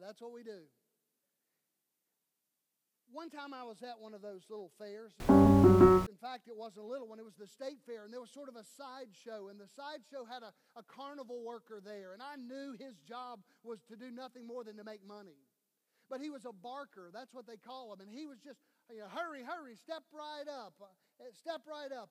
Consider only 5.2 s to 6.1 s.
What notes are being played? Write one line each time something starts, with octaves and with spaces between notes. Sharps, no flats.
G2 C#4
G2
F#3
F#3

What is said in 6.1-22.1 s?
In fact, it wasn't a little one, it was the state fair, and there was sort of a sideshow. And the sideshow had a, a carnival worker there. And I knew his job was to do nothing more than to make money. But he was a barker, that's what they call him. And he was just, you know, hurry, hurry, step right up, uh, step right up.